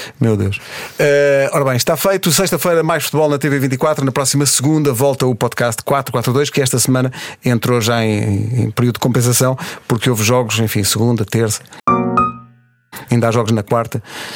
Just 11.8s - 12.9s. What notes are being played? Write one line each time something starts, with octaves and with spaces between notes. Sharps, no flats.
B2 F#3 A#3 D6
D#6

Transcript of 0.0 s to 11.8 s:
Meu Deus. Eh, ora bem, está feito. Sexta-feira, mais futebol na TV24. Na próxima segunda, volta o podcast 442, que esta semana entrou já em, em período de compensação, porque houve jogos, enfim, segunda, terça,